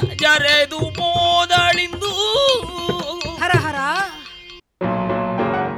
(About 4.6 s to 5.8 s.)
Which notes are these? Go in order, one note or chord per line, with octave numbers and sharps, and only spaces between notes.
B1 A#2 F#3
B1 A#2 F#3
G#1 F#2 C#3 F#3 A#3 G5
F#5